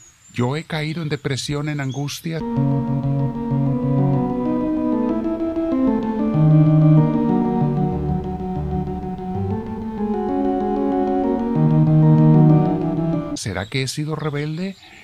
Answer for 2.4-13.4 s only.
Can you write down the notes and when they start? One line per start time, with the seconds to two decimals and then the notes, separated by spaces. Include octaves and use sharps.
2.41 A#3
2.57 C#3
2.71 A#3
2.87 C#3
3.03 C#3
3.19 A#3
3.35 A#3
3.51 C#3
3.66 B3
3.83 C#3
3.98 F#3
4.13 B3
4.30 B3
4.45 D#4
4.61 D#4
4.77 B3
4.92 A3
5.09 E4
5.24 E4
5.40 E4
5.56 E4
5.72 C4
5.87 A3
6.03 A3
6.19 D4
6.34 D#3
6.51 D4
6.66 D#3
6.82 D4
6.97 A#3
7.14 A#3
7.29 F#3
7.45 A#3
7.61 D3
7.77 F#3
7.92 D2
8.09 F#3
8.24 F#3
8.40 F#3
8.56 D2
8.71 F#3
8.87 F#3
9.03 F#3
9.18 F#3
9.35 G2
9.51 A3
9.66 A3
9.82 A3
9.98 G#3
10.14 F#4
10.29 C#4
10.45 F#4
10.60 G#3
10.76 C#4
10.92 F#4
11.07 C#4
11.24 A#3
11.39 A#3
11.55 D#3
11.71 D#3
11.87 D#3
12.02 A#3
12.18 D#3
12.34 F#3
12.50 D4
12.66 E3
12.81 E3
12.97 E3
13.13 D4